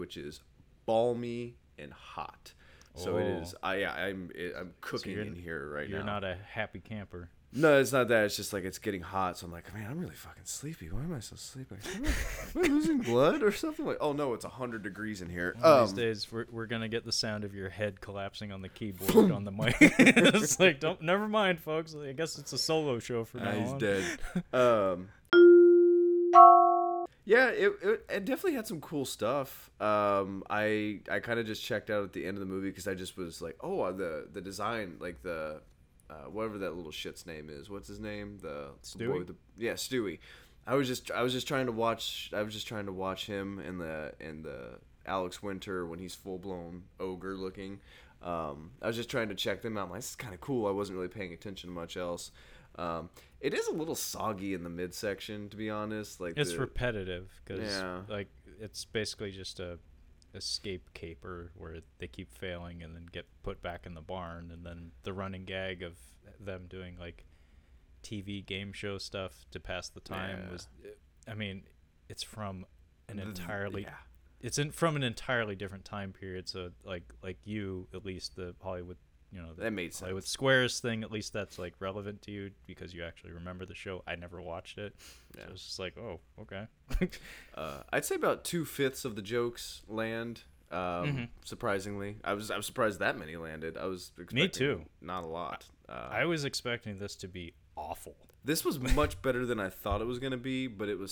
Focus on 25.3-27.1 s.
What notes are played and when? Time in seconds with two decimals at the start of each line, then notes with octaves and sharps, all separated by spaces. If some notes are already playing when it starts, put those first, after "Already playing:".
25.33 F4
26.33 F5 F#5 C#6 E6